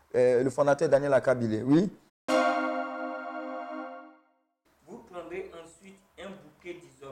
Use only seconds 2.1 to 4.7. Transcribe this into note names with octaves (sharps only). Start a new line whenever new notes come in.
C4 D#4 F5 C#6 F6